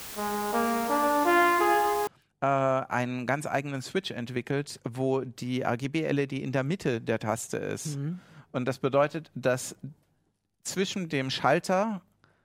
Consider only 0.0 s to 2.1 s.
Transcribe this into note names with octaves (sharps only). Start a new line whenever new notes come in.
G#3
A#3
D4
F4
G#4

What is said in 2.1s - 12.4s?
äh, einen ganz eigenen Switch entwickelt, wo die RGB-LED in der Mitte der Taste ist. Mhm. Und das bedeutet, dass zwischen dem Schalter